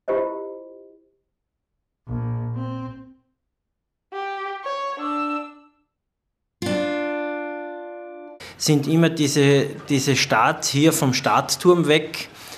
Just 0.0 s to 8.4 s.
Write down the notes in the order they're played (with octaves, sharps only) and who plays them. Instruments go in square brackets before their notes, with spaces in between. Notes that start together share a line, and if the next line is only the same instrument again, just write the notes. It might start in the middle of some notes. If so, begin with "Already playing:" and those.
[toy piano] E4 F4 G4 A#4 C5 D#5
[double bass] A#1
C4
[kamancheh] G4
C#5
D4 E6
[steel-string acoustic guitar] D4 F4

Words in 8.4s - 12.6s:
sind immer diese, diese Start hier vom Startturm weg.